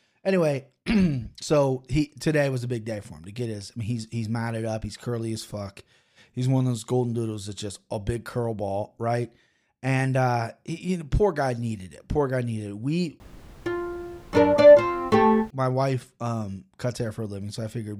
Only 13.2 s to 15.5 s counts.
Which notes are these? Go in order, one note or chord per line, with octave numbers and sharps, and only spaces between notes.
F4
F#2 D4 A#4
D4 C5 D5
C4 F4
A3 G4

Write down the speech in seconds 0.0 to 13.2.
Anyway so he today was a big day for him to get his i mean he's he's matted up. He's curly as fuck. He's one of those golden doodles that's just a big curl ball right? And uh he, you know, poor guy needed it. Poor guy needed it. We